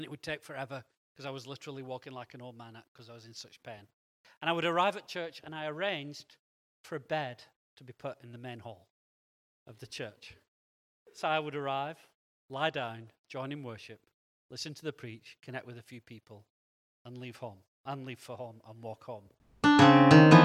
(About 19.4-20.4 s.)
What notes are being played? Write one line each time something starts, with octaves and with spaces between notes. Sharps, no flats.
D4
C#3 C4
D#3
E3 F3 B3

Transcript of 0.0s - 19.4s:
it would take forever because I was literally walking like an old man because I was in such pain. And I would arrive at church and I arranged for a bed to be put in the main hall of the church. So I would arrive, lie down, join in worship, listen to the preach, connect with a few people, and leave home, and leave for home, and walk home,